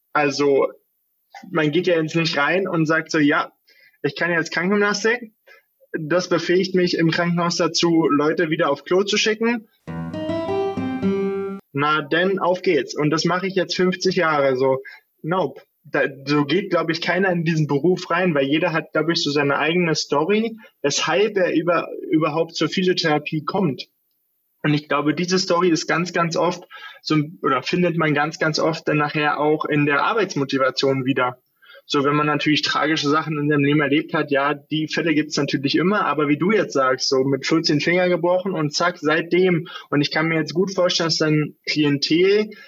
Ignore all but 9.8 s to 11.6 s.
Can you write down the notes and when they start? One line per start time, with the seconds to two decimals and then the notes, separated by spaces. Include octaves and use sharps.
9.87 E2
10.13 D#4
10.29 E4
10.48 G4
10.77 C4
11.02 G3